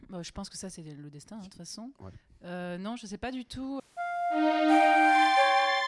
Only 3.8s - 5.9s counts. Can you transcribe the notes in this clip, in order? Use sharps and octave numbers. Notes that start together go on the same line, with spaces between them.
F5
D#4
G5
C6 A6
C#5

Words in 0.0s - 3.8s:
Bah, je pense que ça, c'est le destin, hein, de toute façon. Ouais. Euh, non, je ne sais pas du tout.